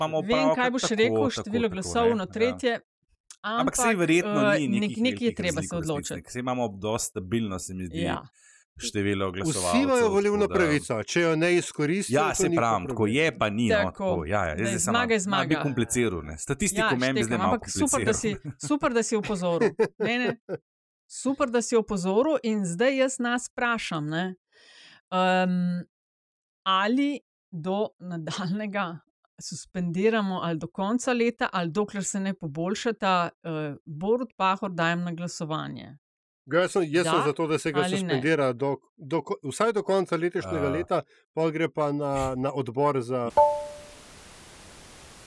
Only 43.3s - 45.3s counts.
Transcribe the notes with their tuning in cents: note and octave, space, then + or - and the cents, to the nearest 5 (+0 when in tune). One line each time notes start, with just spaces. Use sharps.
D5 +10 A5 +0